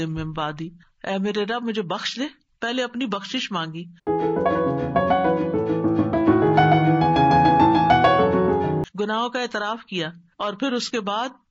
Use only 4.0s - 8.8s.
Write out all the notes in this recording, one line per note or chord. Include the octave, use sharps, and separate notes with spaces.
E3 G#4
E3 A4
F#2 B4
C#5
E3 B4
C#3
E2
F#2 C#5
F#2 F#5
E3 B4
E3
A2 A4
E3
A2
A2
A2 E4
A2 F#4
D#3 G#4
D#3 F#5
E3 F#5
E3
E2 G#5
C#3 G#5
E2 G#5
E3 G#5
A2 A5
E3 G#5
B2 F#5
E2 C#5
F#2 A4
F#2 F#4
F#2 G#4
D#3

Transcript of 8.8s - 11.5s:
گناہوں کا اعتراف کیا، اور پھر اس کے بعد